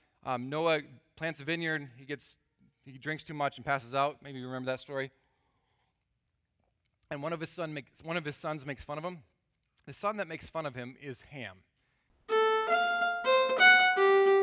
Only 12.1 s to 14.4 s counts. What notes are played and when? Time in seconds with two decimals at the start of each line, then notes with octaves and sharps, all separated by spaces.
12.29 A4
12.69 F5
13.25 C5
13.59 F#5
13.97 G4